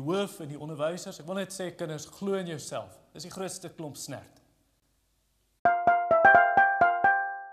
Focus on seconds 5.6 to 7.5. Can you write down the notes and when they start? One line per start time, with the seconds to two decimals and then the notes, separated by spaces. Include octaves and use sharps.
5.65 F5
5.87 F5
6.11 E5
6.25 G5
6.35 F5
6.57 G5
6.81 F5
7.04 G5